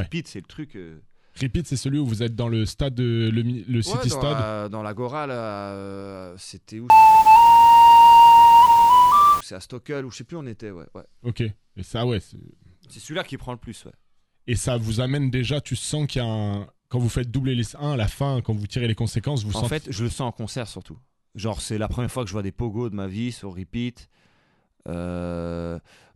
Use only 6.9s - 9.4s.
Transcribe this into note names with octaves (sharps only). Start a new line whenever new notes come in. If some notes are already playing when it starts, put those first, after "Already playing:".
Already playing: A5
A5
A#5
B5
A#5
B5
D6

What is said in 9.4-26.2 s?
C'est à Stockholm, ou je sais plus où on était, ouais. ouais. ok et ça ouais c'est- C'est celui-là qui prend le plus, ouais. Et ça vous amène déjà tu sens qu'il y a un quand vous faites double hélice 1 à la fin quand vous tirez les conséquences vous En sentez fait, je le sens en concert surtout. Genre, c'est la première fois que je vois des pogos de ma vie sur repeat. Euh,